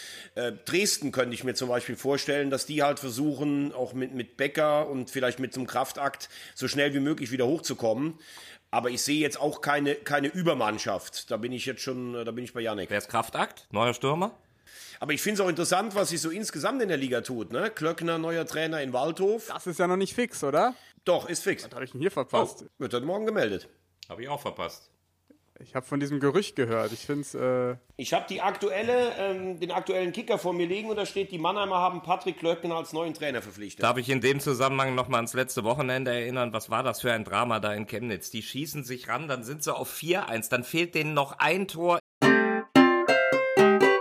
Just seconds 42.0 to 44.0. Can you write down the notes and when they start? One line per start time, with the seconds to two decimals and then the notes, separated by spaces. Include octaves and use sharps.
42.22 D3 G3 A3 C4 G4
42.75 C4 F4 D5
43.08 C5 E5 F5
43.32 C5
43.57 G#3 G4
43.80 G4 B4 C#5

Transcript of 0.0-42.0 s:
Äh, Dresden könnte ich mir zum Beispiel vorstellen, dass die halt versuchen, auch mit, mit Becker und vielleicht mit zum Kraftakt so schnell wie möglich wieder hochzukommen. Aber ich sehe jetzt auch keine, keine Übermannschaft. Da bin ich jetzt schon, da bin ich bei Janik. Wer ist Kraftakt? Neuer Stürmer? Aber ich finde es auch interessant, was sich so insgesamt in der Liga tut. Ne? Klöckner, neuer Trainer in Waldhof. Das ist ja noch nicht fix, oder? Doch, ist fix. Was habe ich denn hier verpasst? Oh, wird heute Morgen gemeldet. Habe ich auch verpasst. Ich habe von diesem Gerücht gehört. Ich finde es. Äh ich habe die aktuelle, ähm, den aktuellen Kicker vor mir liegen und da steht, die Mannheimer haben Patrick Klöckner als neuen Trainer verpflichtet. Darf ich in dem Zusammenhang noch mal ans letzte Wochenende erinnern? Was war das für ein Drama da in Chemnitz? Die schießen sich ran, dann sind sie auf 4-1, dann fehlt denen noch ein Tor